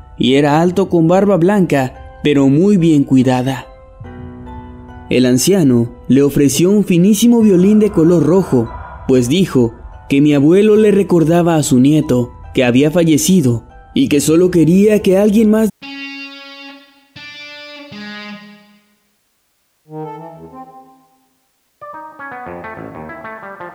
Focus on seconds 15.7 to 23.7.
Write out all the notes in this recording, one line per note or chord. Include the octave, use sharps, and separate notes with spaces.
C#4
D4
G#3
D#3
A4
E3
E2
C4
D5
D#4
C#4
B3
F2
A3
A1
D#2
E4
A3
G3
F3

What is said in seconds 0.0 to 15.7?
y era alto con barba blanca, pero muy bien cuidada. El anciano le ofreció un finísimo violín de color rojo, pues dijo que mi abuelo le recordaba a su nieto que había fallecido y que solo quería que alguien más